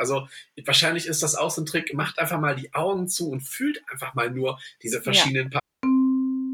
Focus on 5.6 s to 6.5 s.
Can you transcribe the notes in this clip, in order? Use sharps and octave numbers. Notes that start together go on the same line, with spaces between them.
C4